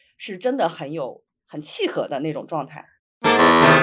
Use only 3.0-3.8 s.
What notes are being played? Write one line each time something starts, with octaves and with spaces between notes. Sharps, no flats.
G#2 A#3 A4
E2
C3 D#3 A3